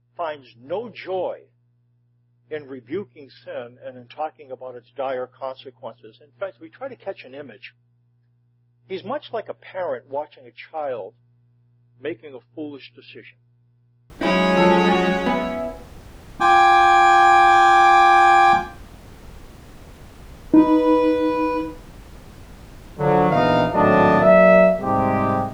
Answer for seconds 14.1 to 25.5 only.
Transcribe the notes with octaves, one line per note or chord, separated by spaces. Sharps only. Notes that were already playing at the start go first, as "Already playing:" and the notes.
F#3 G#3 C#4 D#4 E4 C#5
F3 A4
F#4
B3 E4
F4 G5 G#5 D6
D#4 B4
D3 F3 F#3
A#1 E3 B3 D#4 D#5 F5
G#1 A2 F#3 D4 D#5 A5
F#3 A#3 D5 E5
G#2 C3 G3 G#3 G4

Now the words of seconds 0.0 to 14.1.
finds no joy in rebuking sin and in talking about its dire consequences. In fact, we try to catch an image. He's much like a parent watching a child making a foolish decision.